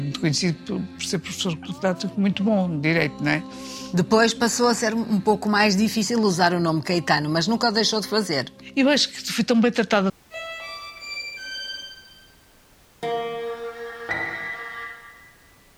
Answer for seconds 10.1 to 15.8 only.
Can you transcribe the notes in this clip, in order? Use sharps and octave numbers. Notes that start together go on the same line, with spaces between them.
E5
D6
D7
G6
A#3
A#6 B6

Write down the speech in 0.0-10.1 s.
muito conhecido por, por ser professor catedrático muito bom de Direito, não é? Depois passou a ser um pouco mais difícil usar o nome Caetano, mas nunca o deixou de fazer. Eu acho que fui tão bem tratada